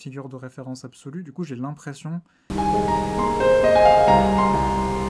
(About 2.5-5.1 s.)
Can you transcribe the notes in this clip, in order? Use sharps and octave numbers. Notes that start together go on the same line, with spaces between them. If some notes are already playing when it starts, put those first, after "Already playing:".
Already playing: C2 D#3
G#5
G#3
A#5
A#3 C6
C5
A#3 D#5
G#5
F5
C2 A#5
C6
C2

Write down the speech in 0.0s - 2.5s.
figure de référence absolue. Du coup, j'ai l'impression